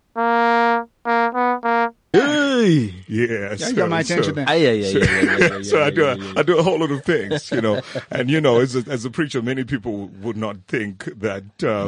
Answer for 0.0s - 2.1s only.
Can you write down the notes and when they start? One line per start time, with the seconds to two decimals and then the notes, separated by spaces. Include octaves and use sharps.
0.18 A#3
1.06 A#3
1.34 B3
1.64 A#3